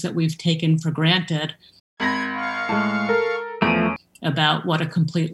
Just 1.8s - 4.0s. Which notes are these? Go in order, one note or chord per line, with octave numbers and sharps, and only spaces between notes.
G#1 B5 G#6 A#6
F5 C#6
A2 G#3 A5
A4 A#4
E2 F3 A3 C#4 D7 D#7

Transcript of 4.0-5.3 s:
about what a complete